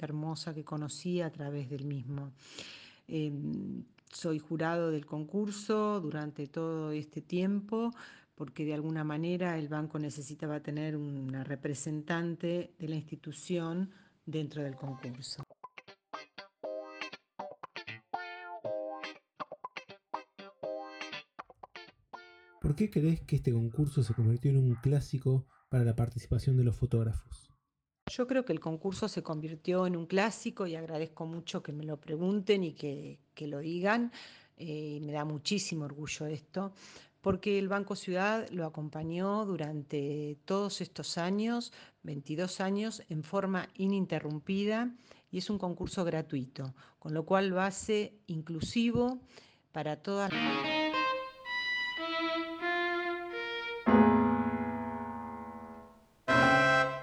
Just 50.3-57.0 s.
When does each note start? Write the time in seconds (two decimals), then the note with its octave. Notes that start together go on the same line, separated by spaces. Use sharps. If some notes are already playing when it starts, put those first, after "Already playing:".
50.32 D#3 A#3
50.46 C#4 G#4
50.64 D#4
50.94 C5
51.48 B5
52.00 E4
52.60 F4
53.32 A#4
53.86 E2 A2 A#3 G#4 B4
56.28 F1 A#1 C#4 C5 E5
56.40 C#2 G5